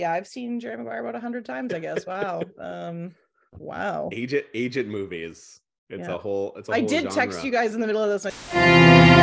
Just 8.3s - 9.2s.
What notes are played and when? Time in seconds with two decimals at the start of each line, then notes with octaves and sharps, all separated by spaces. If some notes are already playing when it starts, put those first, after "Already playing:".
8.55 E2 C3 E3 F3 F4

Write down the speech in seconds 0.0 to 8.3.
Yeah, I've seen Jerry Maguire about a hundred times, I guess. Wow. um, wow. agent agent movies. It's Yeah. a whole. It's a I whole I did text you guys in the middle of this and